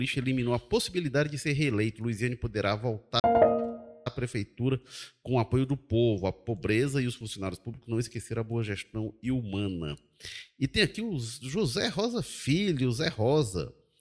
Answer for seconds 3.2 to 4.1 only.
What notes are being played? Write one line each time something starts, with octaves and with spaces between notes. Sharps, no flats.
A#3 F5
F5
A#3 D#5